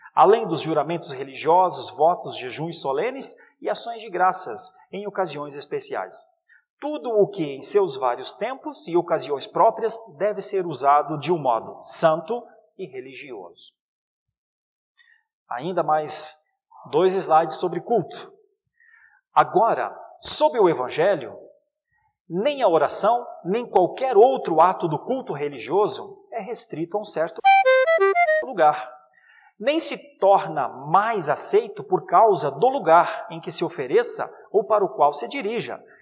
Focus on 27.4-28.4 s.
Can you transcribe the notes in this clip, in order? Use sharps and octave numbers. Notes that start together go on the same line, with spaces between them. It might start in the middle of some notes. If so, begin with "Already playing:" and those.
G5
C5
E5
G4
F5
D#5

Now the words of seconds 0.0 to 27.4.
além dos juramentos religiosos, votos, jejuns solenes e ações de graças em ocasiões especiais. Tudo o que em seus vários tempos e ocasiões próprias deve ser usado de um modo santo e religioso. Ainda mais dois slides sobre culto. Agora, sob o Evangelho, nem a oração, nem qualquer outro ato do culto religioso é restrito a um certo